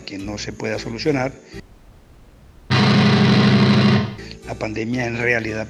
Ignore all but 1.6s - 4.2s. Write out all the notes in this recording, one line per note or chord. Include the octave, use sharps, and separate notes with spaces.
C2 G#2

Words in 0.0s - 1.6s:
que no se pueda solucionar.